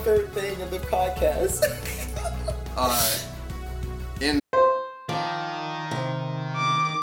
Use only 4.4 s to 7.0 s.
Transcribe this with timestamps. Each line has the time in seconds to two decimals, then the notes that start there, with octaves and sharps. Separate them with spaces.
4.53 C5
5.09 D#3 F3 D5
5.91 C3
6.57 D6